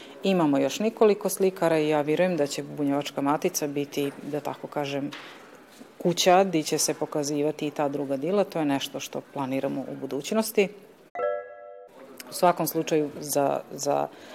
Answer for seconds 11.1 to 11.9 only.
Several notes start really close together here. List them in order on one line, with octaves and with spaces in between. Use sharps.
F5 B4 D5